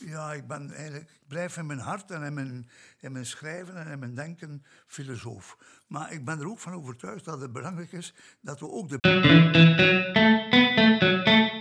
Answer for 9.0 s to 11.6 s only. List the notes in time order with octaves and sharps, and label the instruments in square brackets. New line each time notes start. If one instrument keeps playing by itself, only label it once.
[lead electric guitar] F#3
D3
E3
E3
F#3
A3
B3
A3
F#3
A3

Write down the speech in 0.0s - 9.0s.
Ja, ik ben eigenlijk, ik blijf in mijn hart en in mijn, in mijn schrijven en in mijn denken filosoof. Maar ik ben er ook van overtuigd dat het belangrijk is dat we ook de